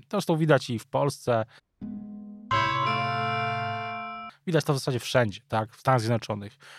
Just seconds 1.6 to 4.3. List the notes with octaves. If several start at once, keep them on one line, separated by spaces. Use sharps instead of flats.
G#3 B3
A2 C3 E4 C#5 C6 E6 G6
A3 F5 E6 D7